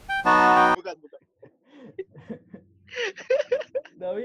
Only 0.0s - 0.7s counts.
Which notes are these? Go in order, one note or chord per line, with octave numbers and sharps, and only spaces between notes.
G5
F#3 B3 D#4 F#4 A5
A5
G5